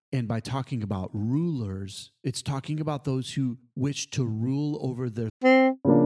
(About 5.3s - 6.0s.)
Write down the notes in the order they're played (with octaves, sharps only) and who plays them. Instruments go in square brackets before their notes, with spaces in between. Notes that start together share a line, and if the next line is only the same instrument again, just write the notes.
[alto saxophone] C4
[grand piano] C#3 F3 A#3 D4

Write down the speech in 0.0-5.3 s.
And by talking about rulers, it's talking about those who wish to rule over their